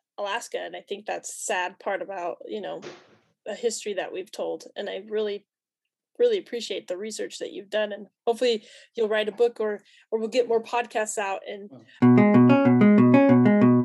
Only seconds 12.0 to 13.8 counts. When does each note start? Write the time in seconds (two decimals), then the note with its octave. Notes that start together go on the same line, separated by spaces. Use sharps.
12.02 B2
12.18 G#3
12.34 B2
12.49 C#4
12.65 B2
12.81 G#3
12.98 B2
13.14 C#4
13.29 B2
13.45 G#3
13.61 B2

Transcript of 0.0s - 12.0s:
Alaska, and I think that's sad part about you know a history that we've told and i really really appreciate the research that you've done and hopefully you'll write a book or or we'll get more podcasts out and well,